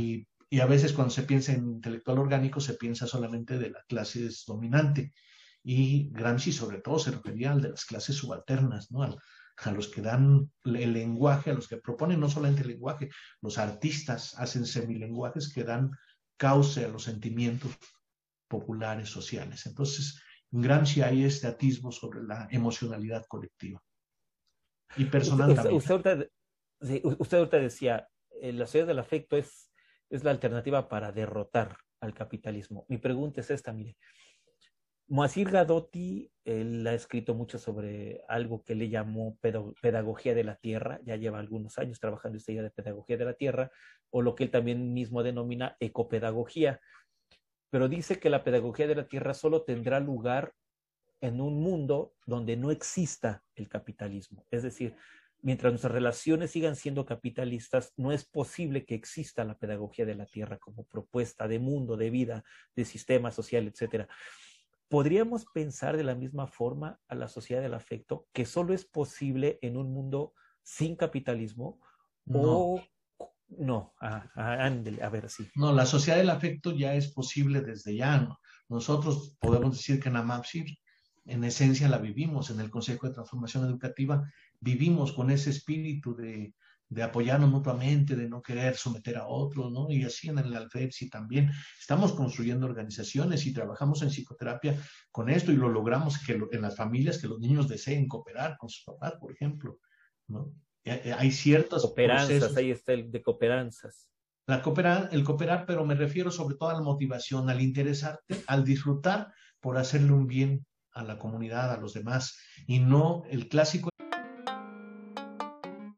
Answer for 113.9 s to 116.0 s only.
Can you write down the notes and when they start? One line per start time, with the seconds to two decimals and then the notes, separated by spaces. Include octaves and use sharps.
114.00 D4 E4
114.12 F4
114.18 B3
114.24 A#3 C4
114.36 B3
114.47 G#3 A#3 C4
115.17 C#4
115.40 D4
115.64 F#3 C#4
115.72 G3
115.79 G#3